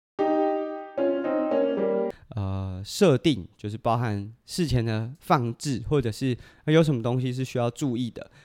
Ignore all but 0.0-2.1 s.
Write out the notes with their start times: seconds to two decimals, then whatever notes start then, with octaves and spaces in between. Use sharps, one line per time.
0.19 D#4 G4
0.98 C#4 F4
1.24 C4 D#4
1.51 A#3 C#4
1.77 G3 A#3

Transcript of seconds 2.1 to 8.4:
呃，设定就是包含事前的放置，或者是有什么东西是需要注意的。